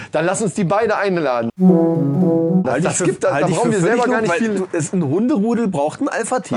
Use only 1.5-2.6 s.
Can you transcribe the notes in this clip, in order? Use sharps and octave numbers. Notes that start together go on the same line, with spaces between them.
F#3
E3
C#3
F#3
E3
F#3